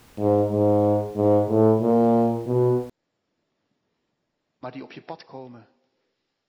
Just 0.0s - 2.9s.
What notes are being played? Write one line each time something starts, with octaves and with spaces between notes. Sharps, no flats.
G#2
G#2
G#2
A2
A#2
B2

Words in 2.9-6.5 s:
maar die op je pad komen